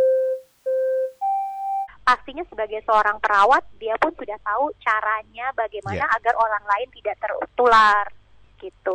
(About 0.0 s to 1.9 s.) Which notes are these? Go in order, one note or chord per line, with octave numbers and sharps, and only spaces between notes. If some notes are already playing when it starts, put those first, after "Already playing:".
Already playing: C5
C5
G5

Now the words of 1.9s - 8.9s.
pastinya sebagai seorang perawat dia pun sudah tahu caranya bagaimana yeah. agar orang lain tidak tertular gitu.